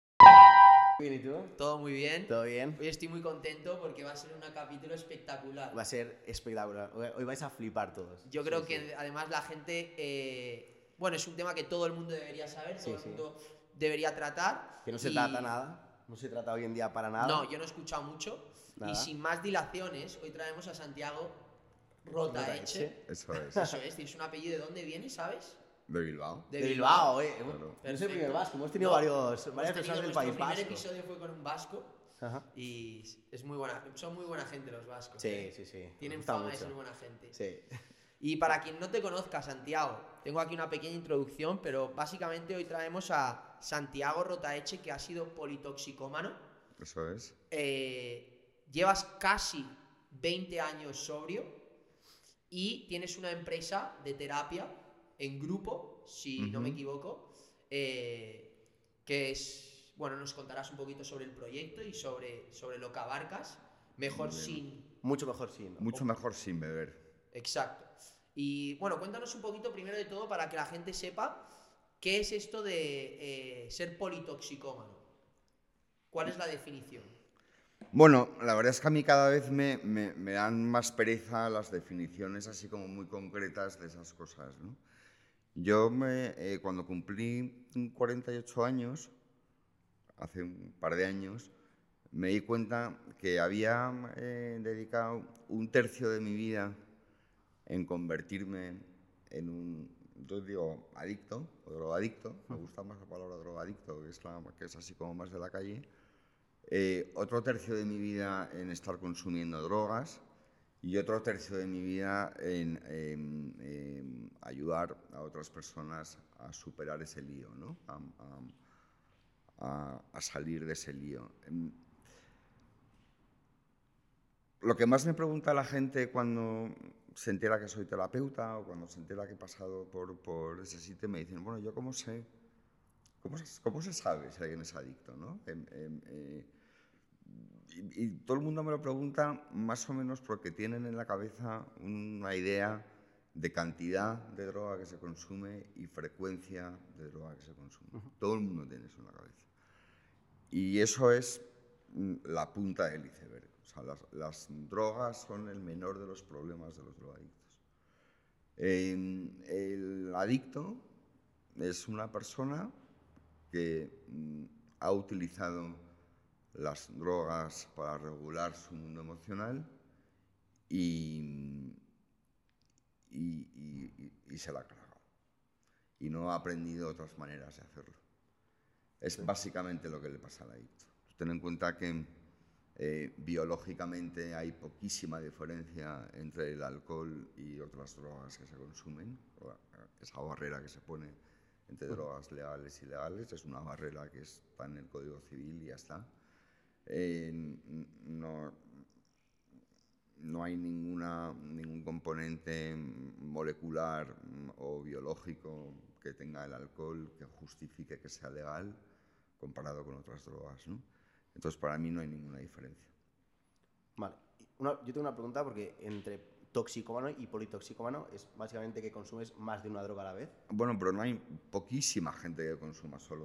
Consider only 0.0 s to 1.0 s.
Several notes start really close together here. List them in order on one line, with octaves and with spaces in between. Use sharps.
B5 A#5 G5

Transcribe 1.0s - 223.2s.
bien, ¿y tú? Todo muy bien. ¿Todo bien? Hoy estoy muy contento porque va a ser un capítulo espectacular. Va a ser espectacular. Hoy vais a flipar todos. Yo creo Sí, que sí. además la gente, eh, bueno, es un tema que todo el mundo debería saber, todo Sí, el mundo debería tratar. Que no se y- trata nada. No se trata hoy en día para nada. No, yo no he escuchado mucho. Nada. Y sin más dilaciones, hoy traemos a Santiago Rotaeche. Eso es. Eso es, tienes un apellido. ¿De dónde viene, sabes? De Bilbao. De Bilbao, eh. Claro. No es el primer vasco. Hemos tenido No, varios, hemos varias tenido personas del País primer Vasco. episodio fue con un vasco Ajá. y es muy buena, son muy buena gente los vascos. Sí, ¿eh? sí, sí. Tienen Me gusta fama de mucho. ser buena gente. Sí. Y para quien no te conozca, Santiago, tengo aquí una pequeña introducción, pero básicamente hoy traemos a Santiago Rotaeche, que ha sido politoxicómano. Eso es. Eh, llevas casi 20 años sobrio y tienes una empresa de terapia en grupo, si no me equivoco, eh, que es, bueno, nos contarás un poquito sobre el proyecto y sobre, sobre lo que abarcas. Mejor bien. sin... Mucho mejor sí. ¿no? Mucho mejor sin beber. Exacto. Y bueno, cuéntanos un poquito primero de todo para que la gente sepa qué es esto de eh, ser politoxicómano. ¿Cuál es la definición? Bueno, la verdad es que a mí cada vez me, me- me dan más pereza las definiciones así como muy concretas de esas cosas. ¿no? Yo me, eh, cuando cumplí 48 años, hace un par de años, me di cuenta que había eh, dedicado un tercio de mi vida en convertirme en un, yo digo, adicto o drogadicto, me gusta más la palabra drogadicto, que es, la, que es así como más de la calle, eh, otro tercio de mi vida en estar consumiendo drogas y otro tercio de mi vida en, en, em, ayudar a otras personas a superar ese lío, ¿no? a, a- a- a salir de ese lío. Em, Lo que más me pregunta la gente cuando se entera que soy terapeuta o cuando se entera que he pasado por, por ese sitio, me dicen, bueno, ¿yo cómo sé? ¿Cómo se, cómo se sabe si alguien es adicto? ¿no? Em, em, eh, y, y todo el mundo me lo pregunta más o menos porque tienen en la cabeza una idea de cantidad de droga que se consume y frecuencia de droga que se consume. Todo el mundo tiene eso en la cabeza. Y eso es mm, la punta del iceberg. Sea, las, las drogas son el menor de los problemas de los drogadictos. Eh, el adicto es una persona que mm, ha utilizado las drogas para regular su mundo emocional y, y, y- y- y se la ha cargado. Y no ha aprendido otras maneras de hacerlo. Es básicamente lo que le pasa al adicto. Ten en cuenta que eh, biológicamente hay poquísima diferencia entre el alcohol y otras drogas que se consumen. Esa barrera que se pone entre drogas legales y ilegales es una barrera que está en el Código Civil y ya está. Eh, no, no hay ninguna, ningún componente molecular mm, o biológico que tenga el alcohol que justifique que sea legal comparado con otras drogas. ¿no? Entonces, para mí no hay ninguna diferencia. Vale. Una- yo tengo una pregunta porque entre toxicómano y politoxicómano es básicamente que consumes más de una droga a la vez. Bueno, pero no hay poquísima gente que consuma solo